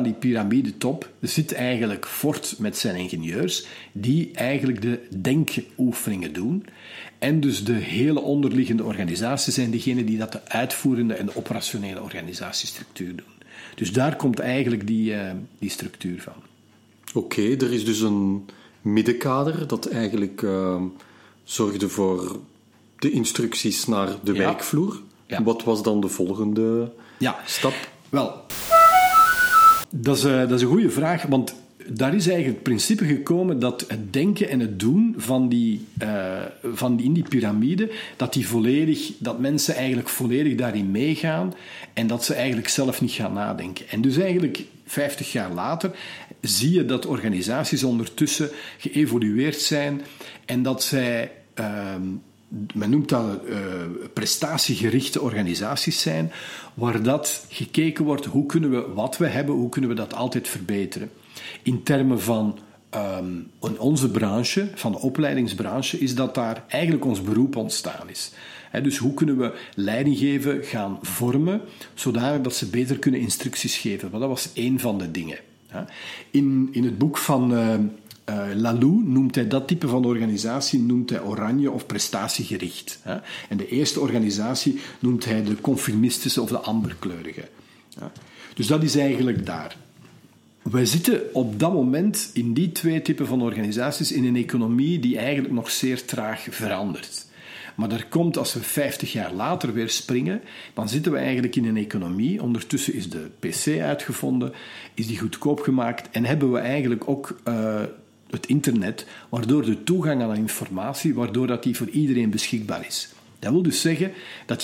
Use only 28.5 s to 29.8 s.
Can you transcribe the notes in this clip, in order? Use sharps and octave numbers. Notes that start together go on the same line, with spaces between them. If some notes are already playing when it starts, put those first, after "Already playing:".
E5
F#5
E6
F#6
F#6
E6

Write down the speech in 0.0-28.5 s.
die piramidetop zit eigenlijk Ford met zijn ingenieurs, die eigenlijk de denkoefeningen doen. En dus de hele onderliggende organisaties zijn degene die dat de uitvoerende en de operationele organisatiestructuur doen. Dus daar komt eigenlijk die, uh, die structuur van. Oké, er is dus een middenkader dat eigenlijk uh, zorgde voor de instructies naar de werkvloer. Ja. Wat was dan de volgende ja. stap? Wel,